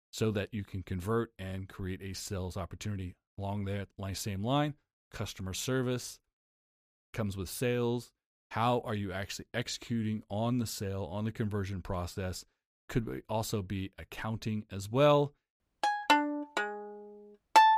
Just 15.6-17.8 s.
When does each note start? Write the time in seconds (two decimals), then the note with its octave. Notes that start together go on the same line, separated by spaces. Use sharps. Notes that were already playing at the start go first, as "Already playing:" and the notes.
15.83 G#5
16.10 D4
16.57 G#3
17.56 A5